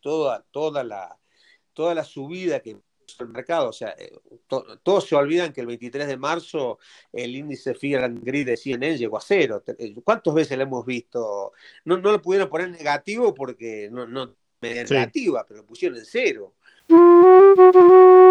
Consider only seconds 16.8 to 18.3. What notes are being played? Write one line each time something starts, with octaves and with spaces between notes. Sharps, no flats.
E4
F4
F#4
G4
F#4
F#4
F4
F#4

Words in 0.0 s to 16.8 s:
toda, toda, la, toda la subida que el mercado. O sea, eh, todos se olvidan que el 23 de marzo el índice Fear and Greed de CNN llegó a cero. Eh, ¿Cuántas veces lo hemos visto? No, no lo pudieron poner negativo porque no, no negativa, pero lo pusieron en cero.